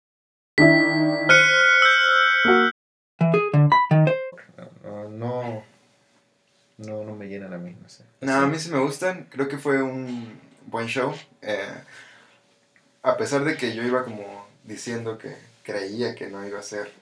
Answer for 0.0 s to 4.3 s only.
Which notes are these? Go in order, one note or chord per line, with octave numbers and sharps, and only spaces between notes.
D#3 D4 E4 B6
C5 F6 F#6 C#7 D#7
E6 G6
A#3 F#4
E3
G#4
D3
B5
D#3
C5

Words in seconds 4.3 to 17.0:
no, no, no, no me llenan a mí. No, a mí sí me gustan. Creo que fue un buen show. Eh, a pesar de que yo iba como diciendo que creía que no iba a ser